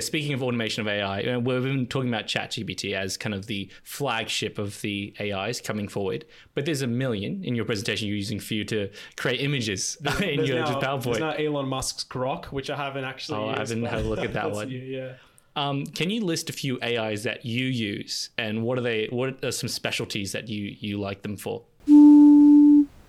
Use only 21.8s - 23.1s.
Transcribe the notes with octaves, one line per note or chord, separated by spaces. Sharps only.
D4